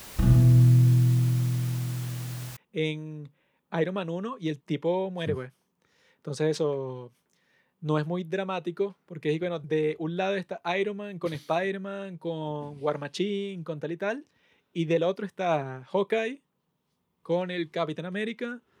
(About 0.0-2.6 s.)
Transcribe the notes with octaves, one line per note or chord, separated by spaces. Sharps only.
B2 E3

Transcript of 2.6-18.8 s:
en Iron Man 1 y el tipo muere, pues. Entonces eso no es muy dramático porque es bueno, de un lado está Iron Man con Spider-Man, con War Machine, con tal y tal. Y del otro está Hawkeye con el Capitán América,